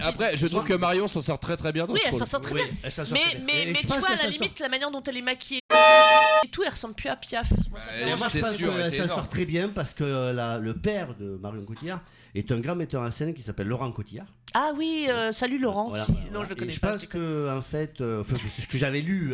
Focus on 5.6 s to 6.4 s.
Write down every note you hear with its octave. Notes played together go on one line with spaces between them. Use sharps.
D#5 A5